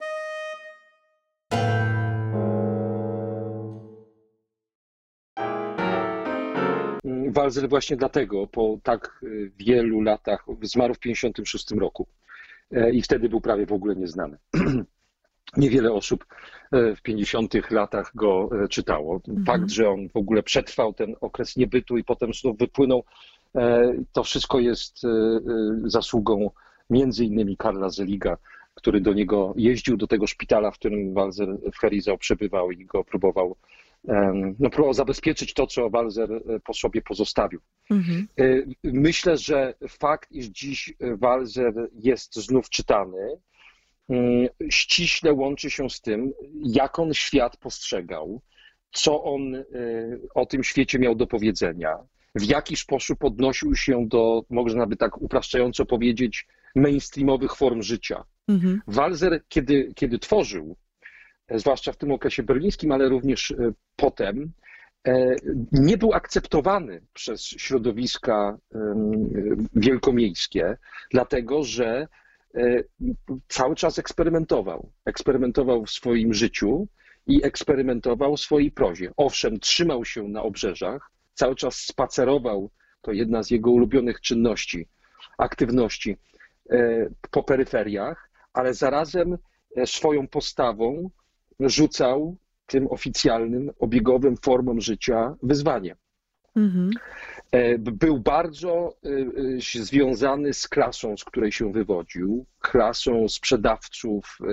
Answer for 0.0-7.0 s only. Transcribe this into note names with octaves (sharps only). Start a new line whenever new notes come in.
D#5
F#1 A2 B4 F5 G5
F#2 G#3 F4
A#2 G#3 E4 G5
A1 A2 F#3 E4 A#4 A#5
E4 G4 A4
A3 C4 D#4
C#3 F#3 A#3 C4 A4 A#4
G#3 F4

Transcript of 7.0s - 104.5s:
mm, Walzer właśnie dlatego po tak y, wielu latach zmarł w 1956 roku e, i wtedy był prawie w ogóle nieznany. Niewiele osób e, w 50 latach go e, czytało. Mhm. Fakt, że on w ogóle przetrwał ten okres niebytu i potem znów wypłynął, e, to wszystko jest zasługą między innymi Karla Zeliga, który do niego jeździł, do tego szpitala, w którym Walzer w Herizał przebywał i go próbował, no, próbował zabezpieczyć to, co Walzer po sobie pozostawił. Mhm. Myślę, że fakt, iż dziś Walzer jest znów czytany, ściśle łączy się z tym, jak on świat postrzegał, co on y, o tym świecie miał do powiedzenia, w jaki sposób odnosił się do, można by tak upraszczająco powiedzieć, mainstreamowych form życia. Mhm. Walzer, kiedy, kiedy tworzył, e, zwłaszcza w tym okresie berlińskim, ale również e, potem, e, nie był akceptowany przez środowiska wielkomiejskie, dlatego że cały czas eksperymentował. Eksperymentował w swoim życiu i eksperymentował w swojej prozie. Owszem, trzymał się na obrzeżach, cały czas spacerował, to jedna z jego ulubionych czynności, aktywności e, po peryferiach, ale zarazem e, swoją postawą rzucał tym oficjalnym, obiegowym formom życia wyzwanie. Mhm. Był bardzo związany z klasą, z której się wywodził, klasą sprzedawców,